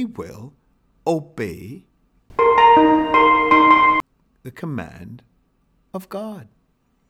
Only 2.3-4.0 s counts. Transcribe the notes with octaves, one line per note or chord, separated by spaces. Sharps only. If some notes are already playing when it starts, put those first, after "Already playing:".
A#4 C6
A#5
D#4
A#4 C6
D#4 C6
C6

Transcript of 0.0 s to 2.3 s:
will, obey